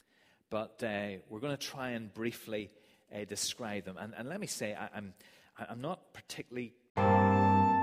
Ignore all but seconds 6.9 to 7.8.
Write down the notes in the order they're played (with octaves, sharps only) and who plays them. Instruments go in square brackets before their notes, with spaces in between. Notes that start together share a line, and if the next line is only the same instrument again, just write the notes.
[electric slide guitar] G2 [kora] A#3 C4 [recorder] A5